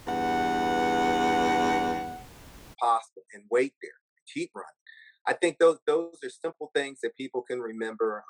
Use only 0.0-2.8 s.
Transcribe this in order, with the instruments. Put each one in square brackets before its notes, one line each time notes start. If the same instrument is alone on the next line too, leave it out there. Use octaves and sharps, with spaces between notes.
[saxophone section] E2 G2 B4 F#5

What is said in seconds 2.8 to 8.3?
possible, and wait there, keep running. I think those those are simple things that people can remember